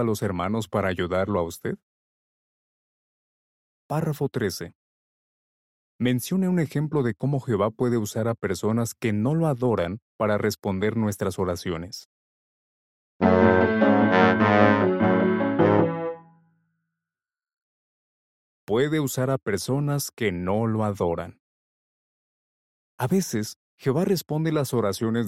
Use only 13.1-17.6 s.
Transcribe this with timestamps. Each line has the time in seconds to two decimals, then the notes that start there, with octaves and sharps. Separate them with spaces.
13.22 F#2 A3
13.41 A2
13.61 A3
13.81 G#2 C#4
14.00 A2
14.11 F#2
14.21 A2
14.40 G#2 A3
14.60 C#4
14.80 F#3
15.00 F#2 A2
15.20 F#3
15.40 C#4
15.59 G#2 E3
15.79 E3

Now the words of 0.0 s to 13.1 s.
los hermanos para ayudarlo a usted? Párrafo 13 mencione un ejemplo de cómo Jehová puede usar a personas que no lo adoran para responder nuestras oraciones.